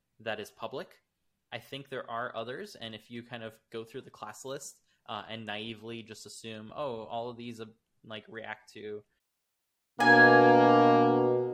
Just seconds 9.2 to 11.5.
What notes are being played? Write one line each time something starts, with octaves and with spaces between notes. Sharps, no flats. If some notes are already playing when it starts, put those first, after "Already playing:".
B2 A#3 D4 G#5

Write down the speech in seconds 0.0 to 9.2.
that is public. I think there are others, and if you kind of go through the class list uh, and naively just assume, oh, all of these uh, like react to